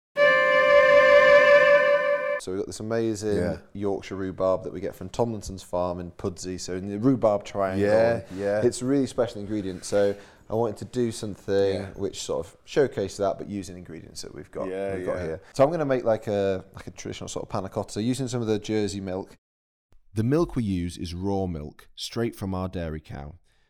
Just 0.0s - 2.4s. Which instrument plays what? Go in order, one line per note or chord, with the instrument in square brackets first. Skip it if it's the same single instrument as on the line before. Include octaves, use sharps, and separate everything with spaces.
[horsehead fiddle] C5 D5